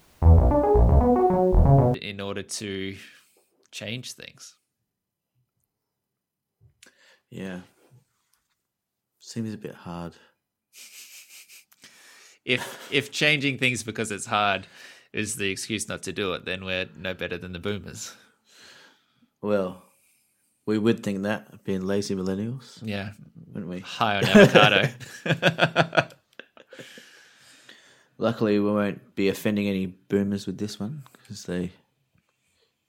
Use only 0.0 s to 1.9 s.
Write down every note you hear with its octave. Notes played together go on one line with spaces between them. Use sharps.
E2
B1
D4
G#4
A#1
C#2
B3
F#4
F#3
E1
C#3
B2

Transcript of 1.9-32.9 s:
in order to change things yeah seems a bit hard if if changing things because it's hard is the excuse not to do it, then we're no better than the boomers. Well, we would think that being lazy millennials. Yeah, wouldn't we? High on avocado. Luckily, we won't be offending any boomers with this one because they